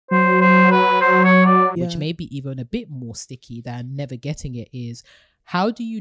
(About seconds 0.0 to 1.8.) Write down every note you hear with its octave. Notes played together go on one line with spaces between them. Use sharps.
F#3 C5
C5
B4
C5
C#5
D5